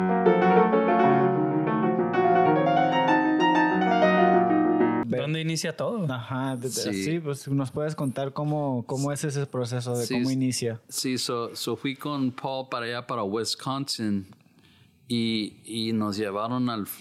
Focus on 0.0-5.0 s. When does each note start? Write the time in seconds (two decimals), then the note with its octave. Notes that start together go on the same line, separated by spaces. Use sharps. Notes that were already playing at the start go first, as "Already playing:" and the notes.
Already playing: F#2
0.09 A#3
0.26 F3 A4
0.41 F#2 F#4
0.50 A#4
0.56 A3 A4
0.72 C#4 A4
0.88 A3 F4
0.99 F#4
1.04 C#3
1.10 F4
1.20 F#3
1.35 D#3
1.51 D#3
1.67 A3
1.83 F3 F#4
1.98 A#2
2.13 A#2 F#4
2.24 F4
2.30 F3
2.35 F#4
2.45 D#3 A#4
2.56 C#5
2.61 C4
2.66 F5
2.76 C4 F#5
2.92 C4 A#5
3.08 D#4 A5
3.24 D#4
3.39 F3 A#5
3.54 D#4 A5
3.70 F#2
3.81 F#5
3.86 A#3 F5
4.02 F#2 D#5
4.17 F#2 F4
4.33 A#2
4.50 D#4
4.65 A#2
4.80 A#2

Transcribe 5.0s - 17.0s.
ver- ¿Dónde inicia todo? Ajá, de- de- Sí. sí. pues nos puedes contar cómo, cómo es ese proceso, de Sí, cómo inicia. Sí, so, so fui con Paul para allá, para Wisconsin, y, y nos llevaron al,